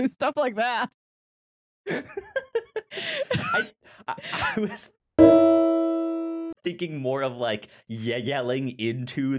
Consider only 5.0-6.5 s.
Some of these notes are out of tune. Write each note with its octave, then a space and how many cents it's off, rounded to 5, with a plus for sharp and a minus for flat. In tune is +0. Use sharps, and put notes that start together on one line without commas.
E4 +0 A#4 +10 C#5 +0